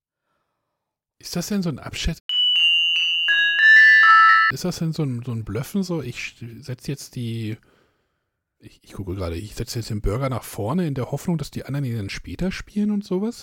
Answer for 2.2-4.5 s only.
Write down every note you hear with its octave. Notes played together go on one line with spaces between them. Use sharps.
F#7
F7
E7
G#6
A6
B6
E6
A#6